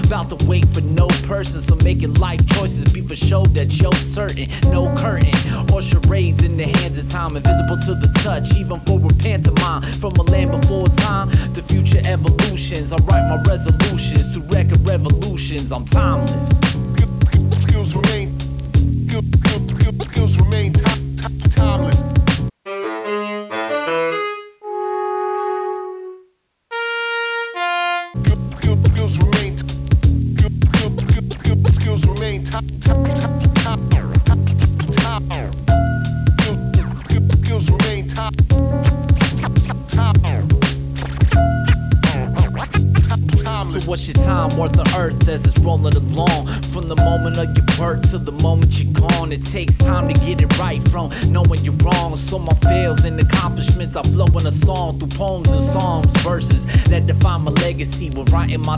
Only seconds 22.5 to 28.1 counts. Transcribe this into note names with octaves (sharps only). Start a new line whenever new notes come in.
G3
A2
G#3
A2
D4
E3
G#4
F#4 G#4
A#4
F4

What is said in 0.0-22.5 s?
about to wait for no person. So making life choices be for show that you're certain. No curtain or charades in the hands of time, invisible to the touch, even for a pantomime. From a land before time to future evolutions, I write my resolutions through record revolutions. I'm timeless. skills remain skills- remain ti- ti- timeless.